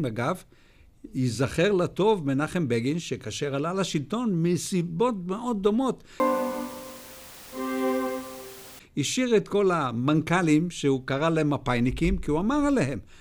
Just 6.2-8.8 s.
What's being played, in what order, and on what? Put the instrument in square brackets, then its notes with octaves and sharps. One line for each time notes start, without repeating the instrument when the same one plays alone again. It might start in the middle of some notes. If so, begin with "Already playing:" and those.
Already playing: [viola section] G3 B3 D4 [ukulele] C5
[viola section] C4 G4 C5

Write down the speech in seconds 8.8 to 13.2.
השאיר את כל המנכ"לים, שהוא קרא להם מפאיניקים, כי הוא אמר עליהם,